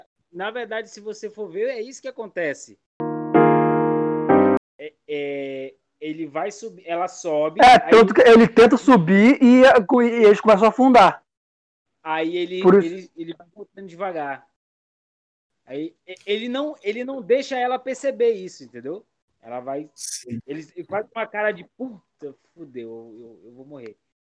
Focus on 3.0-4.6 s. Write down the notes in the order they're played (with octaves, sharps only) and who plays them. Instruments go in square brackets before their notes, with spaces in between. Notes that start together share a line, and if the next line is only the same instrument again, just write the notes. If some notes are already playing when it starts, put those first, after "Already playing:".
Already playing: [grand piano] D#3 A#3 F4
D#3 A#3 F4 G#4
G2 G3 C4 D#4 G4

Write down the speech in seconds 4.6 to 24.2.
É, é, ele vai subir, ela sobe, É, aí, tanto que ele tenta subir e, e eles começam a afundar. aí ele, Por isso- ele, ele vai voltando devagar. Aí ele não, ele não deixa ela perceber isso, entendeu? Ela vai, Sim. ele, ele faz uma cara de puta, fudeu, eu, eu, eu vou morrer.